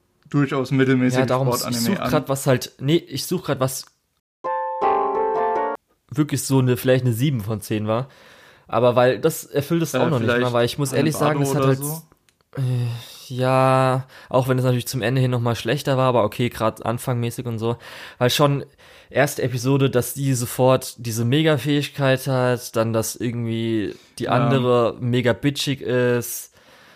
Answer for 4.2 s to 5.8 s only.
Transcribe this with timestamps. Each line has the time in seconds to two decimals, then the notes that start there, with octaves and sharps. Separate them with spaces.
4.44 C5 A5
4.81 G#3 A3 C#4 G4
5.15 A4 C5
5.34 A3 A#3 C5 A5
5.55 D4 A#4 C#5 F#5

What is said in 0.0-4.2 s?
durchaus mittelmäßig ja, darum, Sportanime ich such grad was halt, nee, ich suche gerade was